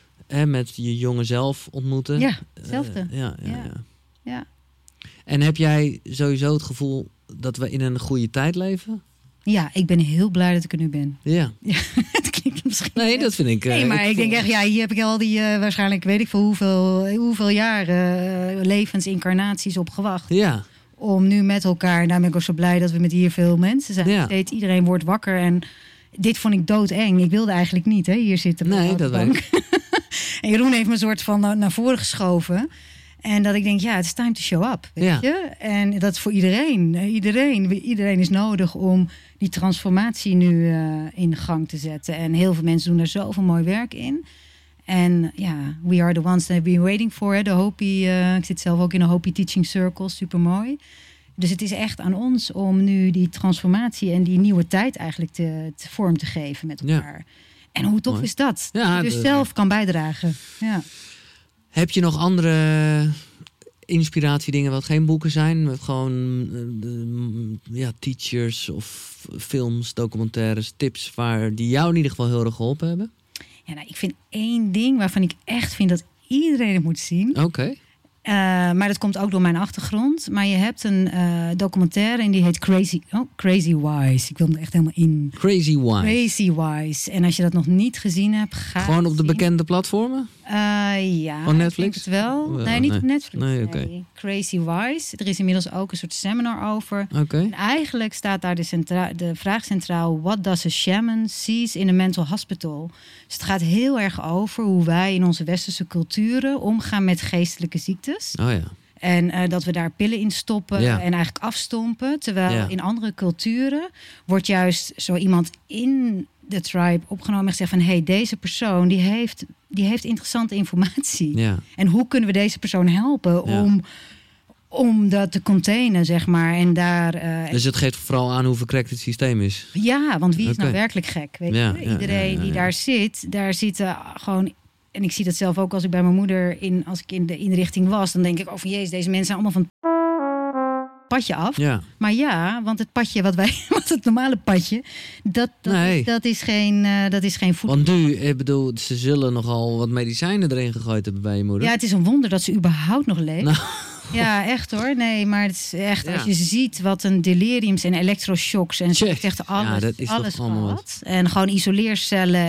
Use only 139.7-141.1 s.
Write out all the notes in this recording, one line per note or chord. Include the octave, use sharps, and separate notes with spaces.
E4
C#4
C4